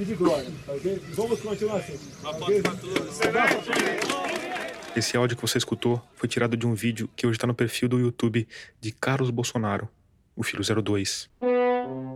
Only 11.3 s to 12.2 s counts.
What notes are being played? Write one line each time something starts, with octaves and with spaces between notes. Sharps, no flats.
B3
C3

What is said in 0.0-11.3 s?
e de glória, ok? Vamos continuar assim. Okay? Esse áudio que você escutou foi tirado de um vídeo que hoje está no perfil do YouTube de Carlos Bolsonaro, o filho 02.